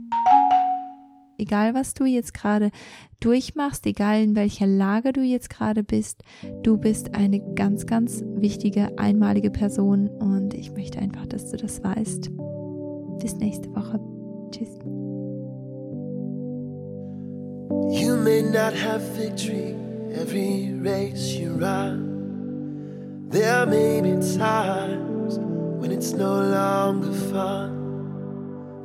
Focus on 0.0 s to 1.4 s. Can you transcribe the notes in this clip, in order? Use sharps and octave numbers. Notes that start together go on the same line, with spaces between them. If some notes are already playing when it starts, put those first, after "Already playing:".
Already playing: A#3
A#5
F#5
C#4 G#5
F#5